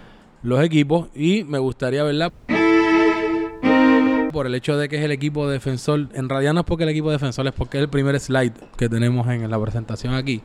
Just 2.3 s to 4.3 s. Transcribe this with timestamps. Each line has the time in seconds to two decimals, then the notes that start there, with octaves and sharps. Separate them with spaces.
2.50 E4 A4
3.64 C4 D#4 A#4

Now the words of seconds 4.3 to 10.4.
Por el hecho de que es el equipo defensor, en realidad no es porque el equipo defensor, es porque es el primer slide que tenemos en la presentación aquí.